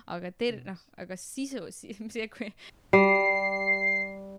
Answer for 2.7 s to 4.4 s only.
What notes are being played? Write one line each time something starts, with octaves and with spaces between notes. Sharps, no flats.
G3 C7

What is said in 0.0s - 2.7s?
aga ter-, noh, aga sisu, see, kui,